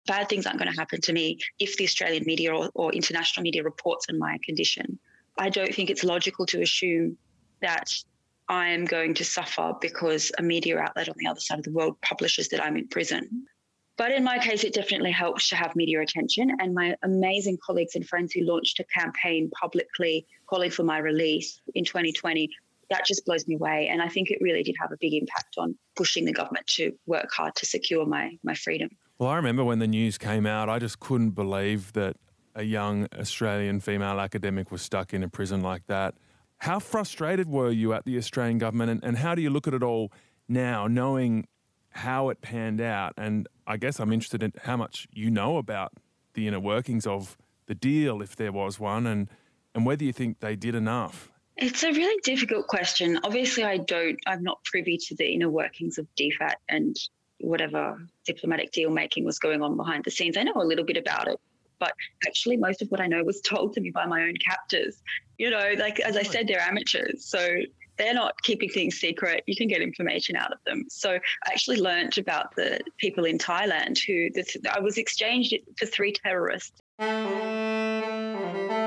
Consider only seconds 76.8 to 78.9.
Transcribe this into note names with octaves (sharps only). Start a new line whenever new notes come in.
A3
G3
A3
A3
G3
F3
G3
A3